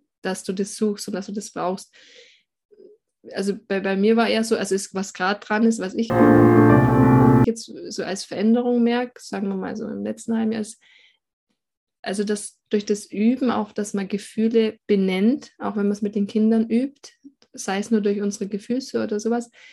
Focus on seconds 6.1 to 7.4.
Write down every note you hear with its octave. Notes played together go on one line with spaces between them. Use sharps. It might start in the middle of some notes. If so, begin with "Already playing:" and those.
Already playing: A#1 C5
A#2 A3 D4
A#1
A#2 A3 D4
C2 D5
A#2 A3 C4
C2
A#2 A3 C4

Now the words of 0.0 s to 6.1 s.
dass du das suchst und dass du das brauchst. Also bei, bei mir war eher so, also ist, was gerade dran ist, was ich